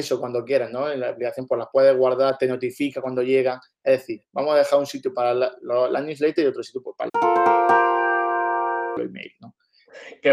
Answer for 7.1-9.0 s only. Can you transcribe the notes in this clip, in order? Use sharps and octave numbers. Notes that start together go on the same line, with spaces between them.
A#4
F4 A4
C5
G4 A#4
G4 A#4